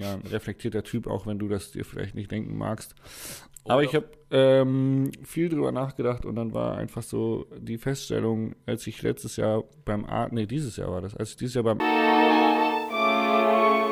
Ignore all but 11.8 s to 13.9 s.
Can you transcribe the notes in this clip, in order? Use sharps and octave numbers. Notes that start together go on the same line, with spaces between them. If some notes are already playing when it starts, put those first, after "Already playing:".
Already playing: A#3 D#4 F#4 A4
G#5
A5
A3 C#4 F4 G#4 D6
C#6